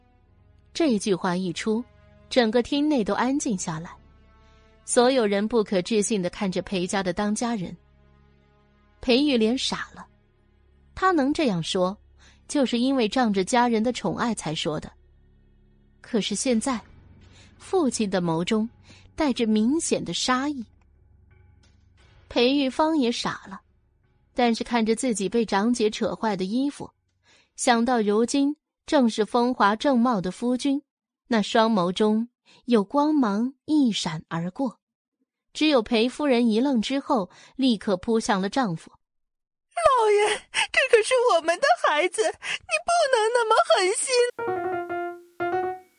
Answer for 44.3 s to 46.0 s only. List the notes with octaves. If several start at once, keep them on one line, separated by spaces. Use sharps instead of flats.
A#4
F#4
F4
F#4
F4
F4
F4
F#4
F#4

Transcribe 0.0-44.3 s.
这句话一出，整个厅内都安静下来，所有人不可置信的看着裴家的当家人。裴玉莲傻了，他能这样说，就是因为仗着家人的宠爱才说的。可是现在，父亲的眸中带着明显的杀意。裴玉芳也傻了，但是看着自己被长姐扯坏的衣服。想到如今正是风华正茂的夫君，那双眸中有光芒一闪而过。只有裴夫人一愣之后，立刻扑向了丈夫。老爷，这可是我们的孩子，你不能那么狠心